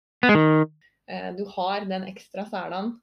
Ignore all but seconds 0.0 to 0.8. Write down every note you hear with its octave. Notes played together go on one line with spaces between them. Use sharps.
B3
G#3
D#3